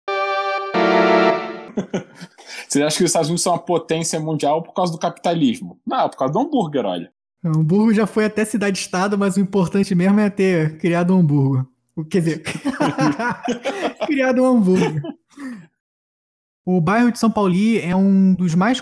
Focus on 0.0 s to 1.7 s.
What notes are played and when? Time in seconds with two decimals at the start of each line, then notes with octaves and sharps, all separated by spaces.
0.08 G4 D5
0.74 F#3 A3 E4 F4 A#4 D5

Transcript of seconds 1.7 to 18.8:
Você acha que os Estados Unidos são uma potência mundial por causa do capitalismo? Não, por causa do hambúrguer, olha. O Hamburgo já foi até cidade-estado, mas o importante mesmo é ter criado o Hamburgo. Quer dizer, criado um hambúrguer. O bairro de São Paulo é um dos mais